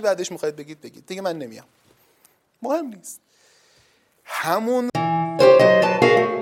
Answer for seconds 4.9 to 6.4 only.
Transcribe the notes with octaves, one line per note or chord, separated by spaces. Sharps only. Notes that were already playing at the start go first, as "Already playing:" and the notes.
E3
G4 A#4 C5 C#5
F#3 C5 D#5
F#3 B4 A5
F#4 G#4 A#4 E5 F5
A3